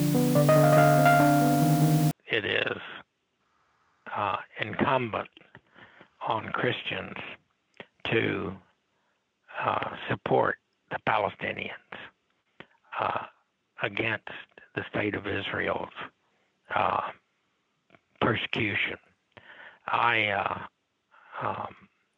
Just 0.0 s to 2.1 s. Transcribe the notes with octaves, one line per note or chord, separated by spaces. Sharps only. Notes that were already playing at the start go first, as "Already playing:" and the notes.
Already playing: D3 F3 D4
B3
D3 D5
D#5
D3
F5
D#5
D3 F5
C4
F5
D4
B3
D#3
D#3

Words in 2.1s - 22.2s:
it is uh, incumbent on Christians to uh, support the Palestinians uh, against the state of Israel's uh, persecution. I, uh, um,